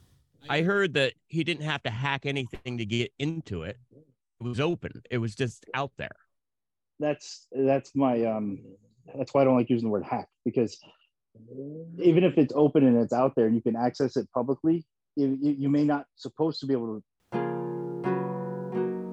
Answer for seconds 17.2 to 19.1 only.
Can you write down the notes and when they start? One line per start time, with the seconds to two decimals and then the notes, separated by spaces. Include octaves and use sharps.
17.32 C#3 F3 A#3 F4 G#4
18.04 C#3 F#3 C#4 F#4 B4
18.72 F#3 A#3 D#4 F#4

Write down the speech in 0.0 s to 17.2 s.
I heard that he didn't have to hack anything to get into it. It was open. It was just out there. That's that's my um that's why I don't like using the word hack because even if it's open and it's out there and you can access it publicly, you, you, may not supposed to be able to